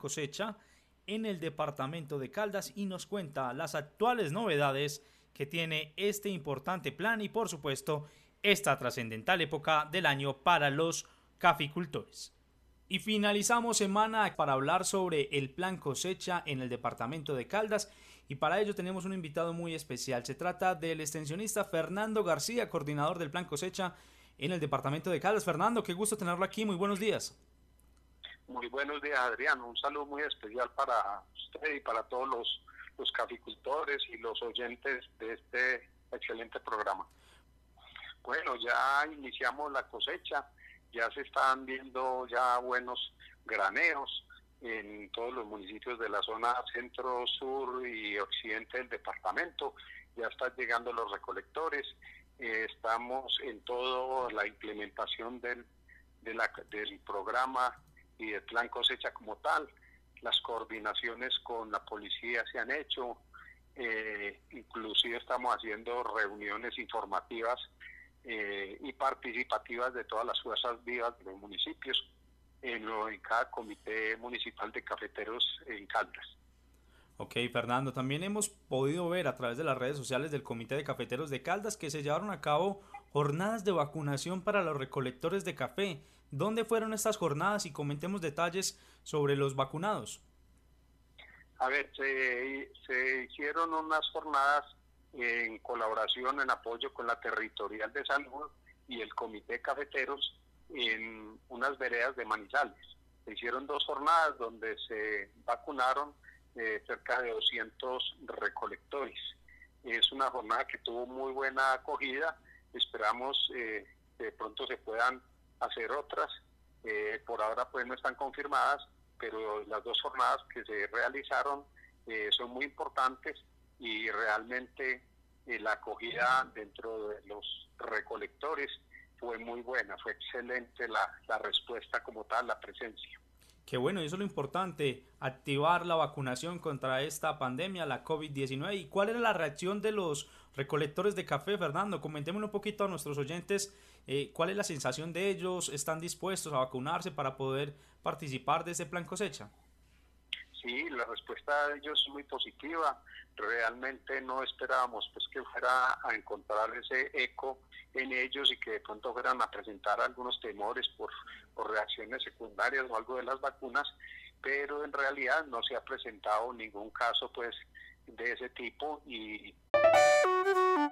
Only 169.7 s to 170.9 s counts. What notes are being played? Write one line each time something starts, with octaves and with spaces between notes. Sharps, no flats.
D5
E5
D5 F#5
F#4
G4
F#4
D4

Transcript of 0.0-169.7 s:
Cosecha en el departamento de Caldas y nos cuenta las actuales novedades que tiene este importante plan y por supuesto esta trascendental época del año para los caficultores. Y finalizamos semana para hablar sobre el plan cosecha en el departamento de Caldas y para ello tenemos un invitado muy especial. Se trata del extensionista Fernando García, coordinador del plan cosecha en el departamento de Caldas. Fernando, qué gusto tenerlo aquí. Muy buenos días. Muy buenos días, Adrián. Un saludo muy especial para usted y para todos los, los caficultores y los oyentes de este excelente programa. Bueno, ya iniciamos la cosecha ya se están viendo ya buenos graneos en todos los municipios de la zona centro, sur y occidente del departamento. Ya están llegando los recolectores. Eh, estamos en toda la implementación del, del programa y del plan cosecha como tal. Las coordinaciones con la policía se han hecho. Eh, inclusive estamos haciendo reuniones informativas eh, y participativas de todas las fuerzas vivas de los municipios en, lo, en cada comité municipal de cafeteros en Caldas. Ok, Fernando, también hemos podido ver a través de las redes sociales del Comité de Cafeteros de Caldas que se llevaron a cabo jornadas de vacunación para los recolectores de café. ¿Dónde fueron estas jornadas y comentemos detalles sobre los vacunados? A ver, se, hicieron unas jornadas en colaboración, en apoyo con la Territorial de Salud y el Comité Cafeteros en unas veredas de Manizales. Se hicieron dos jornadas donde se vacunaron eh, cerca de 200 recolectores. Es una jornada que tuvo muy buena acogida. Esperamos eh, que pronto se puedan hacer otras. Eh, por ahora pues no están confirmadas, pero las dos jornadas que se realizaron son muy importantes y realmente eh, la acogida dentro de los recolectores fue muy buena, fue excelente la, la respuesta como tal, la presencia. Que bueno, eso es lo importante, activar la vacunación contra esta pandemia, la COVID-19. ¿Y cuál era la reacción de los recolectores de café, Fernando? Comentémoslo un poquito a nuestros oyentes, eh, ¿cuál es la sensación de ellos? ¿Están dispuestos a vacunarse para poder participar de ese plan cosecha? Sí, la respuesta de ellos es muy positiva. Realmente no esperábamos pues que fuera a encontrar ese eco en ellos y que de pronto fueran a presentar algunos temores por, reacciones secundarias o algo de las vacunas, pero en realidad no se ha presentado ningún caso pues de ese tipo y,